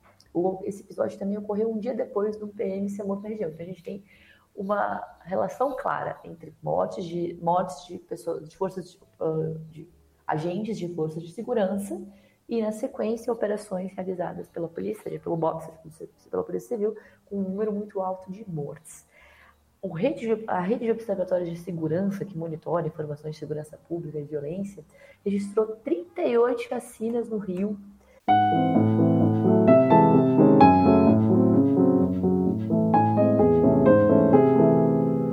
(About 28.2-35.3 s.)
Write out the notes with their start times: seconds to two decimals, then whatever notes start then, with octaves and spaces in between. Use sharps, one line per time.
28.27 G#2 F#5
28.52 E3 C4
28.75 A2
28.98 E3 C4
29.20 A2
29.44 F#3 A3
29.68 C3 E5
29.90 E3 G#3 A5
30.14 C3
30.37 D#3 G#3 C#4
30.61 F#2 G#5
30.83 C#3 F#3 A3 C#4
31.07 A2
31.30 F#3 C4
31.53 C#3
31.77 F#3 C4
32.00 F#2
32.23 C#3 F#3
32.46 A2
32.70 E3 A3
32.94 A2 G#5
33.16 G#3 C4 D#5
33.39 E2 G#4
33.63 C3 E3 A3 C#4
33.86 G#2 C5
34.09 E3 A3 C#4
34.33 C3 G#4
34.56 E3 A3